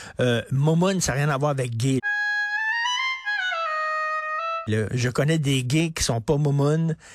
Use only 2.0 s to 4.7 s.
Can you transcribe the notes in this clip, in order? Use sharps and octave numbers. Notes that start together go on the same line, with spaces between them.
G#5
A5
A#5
B5
C6
G#5
F#5
E5
D#5
D#5
E5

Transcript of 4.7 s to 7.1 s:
Là. Je connais des gays qui sont pas Momoun